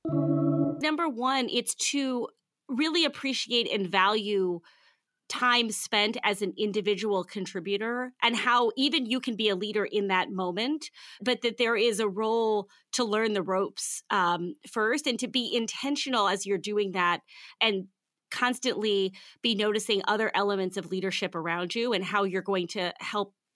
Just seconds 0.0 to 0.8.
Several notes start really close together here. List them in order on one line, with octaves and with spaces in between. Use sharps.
E4 D3 C#4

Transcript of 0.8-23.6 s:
Number one, it's to really appreciate and value time spent as an individual contributor and how even you can be a leader in that moment, but that there is a role to learn the ropes um, first and to be intentional as you're doing that and constantly be noticing other elements of leadership around you and how you're going to help